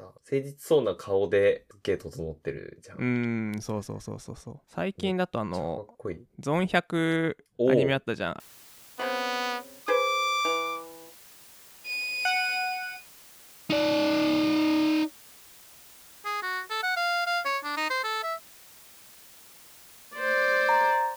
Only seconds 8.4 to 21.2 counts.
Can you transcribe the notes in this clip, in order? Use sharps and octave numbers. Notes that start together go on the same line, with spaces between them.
C#3 B3 C4 B5
G#4 B4 C5 D6
E3
D#7
F#5
D#4 D5
G#4
F#4
A4
F#5
F5
F5
C#5
D4
D#4
C5
A4
E5
C5 D5
A#5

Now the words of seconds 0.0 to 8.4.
誠実そうな顔で、すっげえ整ってるじゃん。うーん、そうそうそうそうそう。最近だとあの。ゾン100おーアニメあったじゃん。